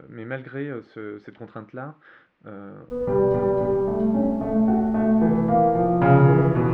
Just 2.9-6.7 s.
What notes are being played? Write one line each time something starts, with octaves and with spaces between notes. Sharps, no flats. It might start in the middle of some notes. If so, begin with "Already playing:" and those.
Already playing: B3
G3
G3
G3
A3
C#4
A3
F#4
A3
E3
A#3
F3
C#3
E3
B2